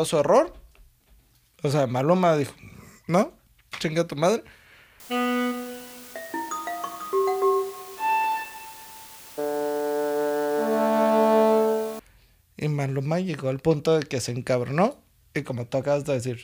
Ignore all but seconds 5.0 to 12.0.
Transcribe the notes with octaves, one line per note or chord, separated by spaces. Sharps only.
B3
E5
E4
D#6
F5
C#6
D#6
G4
F#5
G4
A5
D3
A3